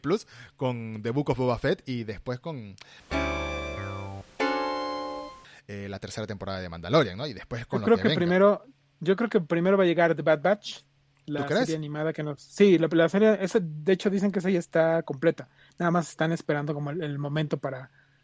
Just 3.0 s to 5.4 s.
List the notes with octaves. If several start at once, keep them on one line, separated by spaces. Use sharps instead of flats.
D2 G3 C#4 E4 C5 D6
G2
C#4 D4 F#4 A4 C5 G#5 C6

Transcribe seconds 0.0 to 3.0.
Plus con The Book of Boba Fett y después con